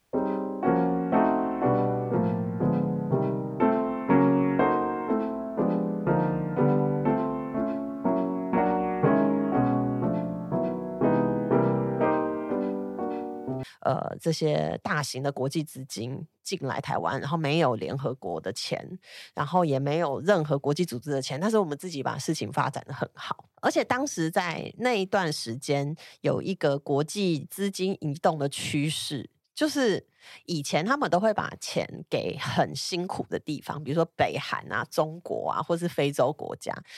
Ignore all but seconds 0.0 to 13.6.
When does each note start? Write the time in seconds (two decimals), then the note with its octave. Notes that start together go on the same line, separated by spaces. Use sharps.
0.13 G3 C4 D#4 G#4 C#5
0.63 F3 A#3 C#4 F#4
1.12 A3 C4 D#4 F#4 A4
1.62 B2 G3 B3 D4 F#4
2.11 A2 F3 A#3
2.60 D3 F3 G#3 B3
3.10 C3 D#3 G3
3.60 A3 C4 F4 A4
4.08 C#3 F#3 A#3 C#4
4.59 A#3 D#4 F#4 A4 C5
5.08 A3 C4 E4 A4
5.57 F3 G#3 B3 D4 G4
6.06 D3 F3 A#3 D#4
6.56 D3 G3 B3
7.05 A3 C4 F4 A4
7.54 A3 C#4 F4
8.04 F#3 A#3 C#4 E4
8.53 F#3 A#3 D4 F#4
9.03 D#3 G#3 C#4 E4
9.52 B2 G#3 C#4 F#4
10.02 F3 A3 D4
10.51 D#3 F#3 B3 E4
11.01 C3 E3 G#3 B3 D#4
11.51 C3 E3 G3 A#3
12.00 A#3 D#4 G4 C5
12.49 G3 B3 D4
12.99 A#3 D4 F#4
13.47 C3